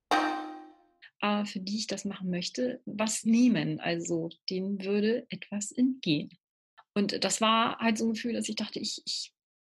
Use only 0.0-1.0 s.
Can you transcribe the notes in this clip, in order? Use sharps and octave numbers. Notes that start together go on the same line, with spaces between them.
C4 D#4 F4